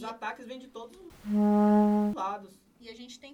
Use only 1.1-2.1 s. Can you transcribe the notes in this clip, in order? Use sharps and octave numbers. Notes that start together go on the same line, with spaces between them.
G#3